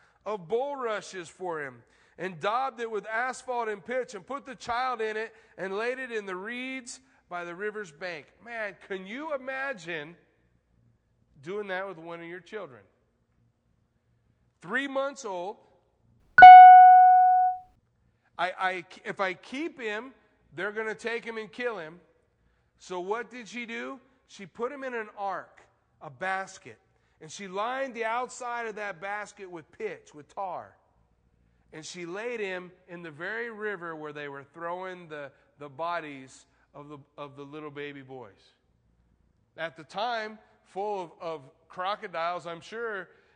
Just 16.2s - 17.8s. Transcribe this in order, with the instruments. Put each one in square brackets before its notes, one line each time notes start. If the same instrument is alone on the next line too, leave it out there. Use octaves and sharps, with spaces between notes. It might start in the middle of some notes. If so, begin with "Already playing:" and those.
[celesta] F#5 F#6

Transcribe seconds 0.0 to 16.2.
of bulrushes for him and daubed it with asphalt and pitch and put the child in it and laid it in the reeds by the river's bank. Man, can you imagine doing that with one of your children? Three months old.